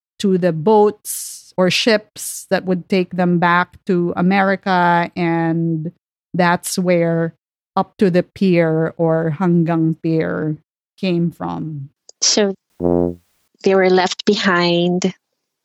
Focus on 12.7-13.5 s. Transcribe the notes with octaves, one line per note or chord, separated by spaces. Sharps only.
F2